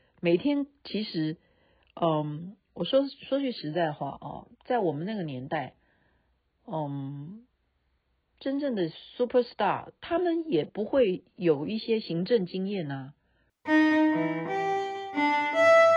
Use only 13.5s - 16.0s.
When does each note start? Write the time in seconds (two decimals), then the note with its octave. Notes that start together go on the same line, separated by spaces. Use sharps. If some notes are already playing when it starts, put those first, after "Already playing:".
13.67 D#4
14.12 E3
14.48 G4
15.15 D4
15.55 E5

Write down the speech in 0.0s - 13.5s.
每天其实，嗯，我说说句实在话哦，在我们那个年代，嗯，真正的 super star，他们也不会有一些行政经验啊，